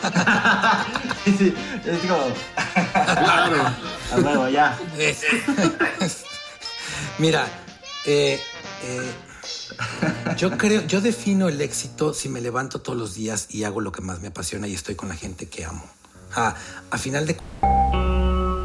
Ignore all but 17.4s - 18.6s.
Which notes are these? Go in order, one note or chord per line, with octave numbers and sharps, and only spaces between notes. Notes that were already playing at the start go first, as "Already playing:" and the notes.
C2 G5
F#3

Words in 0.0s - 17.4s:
sí, es como... claro. ya. Mira, eh, eh, yo creo, yo defino el éxito si me levanto todos los días y hago lo que más me apasiona y estoy con la gente que amo a, final de...